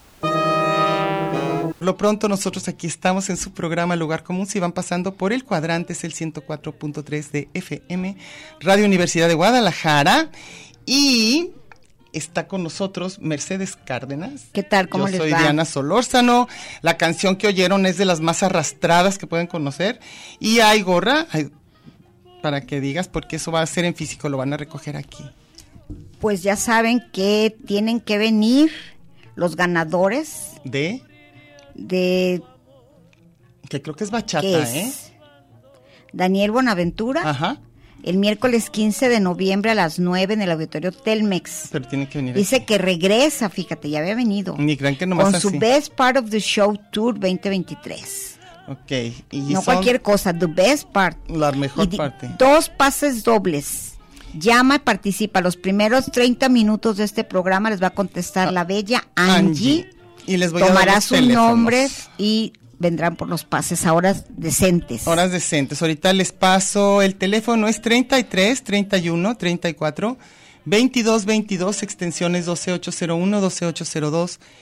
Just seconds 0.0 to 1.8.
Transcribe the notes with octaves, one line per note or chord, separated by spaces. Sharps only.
D#3 E3 G3 E4 D#5
C#3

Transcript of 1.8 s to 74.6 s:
lo pronto nosotros aquí estamos en su programa Lugar Común. Si van pasando por el cuadrante, es el 104.3 de FM, Radio Universidad de Guadalajara. Y está con nosotros Mercedes Cárdenas. ¿Qué tal? ¿Cómo Yo les soy va? Diana Solórzano. La canción que oyeron es de las más arrastradas que pueden conocer. Y hay gorra, hay- para que digas, porque eso va a ser en físico, lo van a recoger aquí. pues ya saben que tienen que venir los ganadores De, de que creo que es bachata. ¿eh? Daniel Bonaventura, Ajá, el miércoles 15 de noviembre a las 9 en el auditorio Telmex. pero tiene que venir. Dice aquí. que regresa, fíjate, ya había venido. Ni crean que nomás Con así. su Best Part of the Show Tour 2023. Ok, y no cualquier cosa, the best part. la mejor Y parte. Dos pases dobles. Llama y participa. Los primeros 30 minutos de este programa les va a contestar la bella Angie. Y les voy a dar Tomará los su teléfonos. nombre y vendrán por los pases a horas decentes. Horas decentes. Ahorita les paso el teléfono, es 33 31 34 22 22, extensiones 12801, 12802